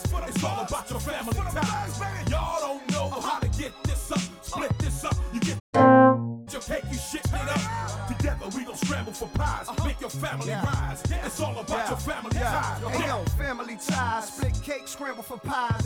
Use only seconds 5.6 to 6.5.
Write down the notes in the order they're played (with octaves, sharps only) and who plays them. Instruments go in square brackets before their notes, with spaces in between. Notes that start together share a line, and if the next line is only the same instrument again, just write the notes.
[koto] A#2 [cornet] C4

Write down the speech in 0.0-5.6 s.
It's all about your family ties. Y'all don't